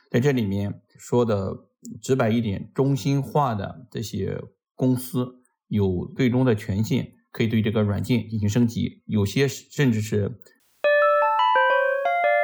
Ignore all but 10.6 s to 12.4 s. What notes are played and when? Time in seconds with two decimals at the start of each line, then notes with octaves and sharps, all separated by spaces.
10.84 D5
11.02 E6
11.22 A5
11.39 B5
11.56 C5
11.70 C#5
12.05 F5
12.24 D5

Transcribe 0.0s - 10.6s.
在这里面说的直白一点，中心化的这些公司有最终的权限，可以对这个软件进行升级，有些甚至是